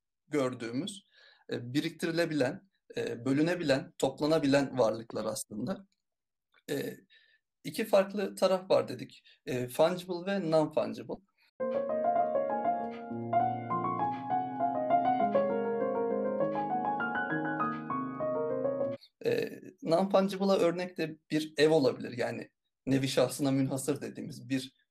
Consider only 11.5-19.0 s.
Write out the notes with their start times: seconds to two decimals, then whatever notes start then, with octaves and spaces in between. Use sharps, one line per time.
11.60 A#3 C5
11.75 C#5
11.89 A#3 D#5
12.04 F5
12.15 F5
12.20 A#3 D#5
12.35 C#5
12.50 A#3 G#5
12.65 F5
12.80 A#3
13.10 A#2
13.33 F5
13.40 A#2 F#5
13.70 F3 C6
13.84 C#6
13.99 C3 G#5
14.30 C3 F#5
14.60 C4 F5
14.75 D#5
14.90 C3 F5
15.05 F#5
15.20 G#3 F5
15.35 C#5
15.49 G#3 A#4
15.65 A#4
15.80 C4 C5
15.95 A#4
16.10 G#3 C5
16.24 C5
16.40 D#3 C#5
16.55 G#5
16.70 A#3 F#5
16.85 G#5
17.00 A#3 F6
17.15 F#6
17.30 D#3 G#6
17.45 F#6
17.60 A#3 D#6
17.90 C3 C#6
18.20 C3 D#5
18.35 A#4
18.50 C3 C5
18.64 C#5
18.80 A#2 C#5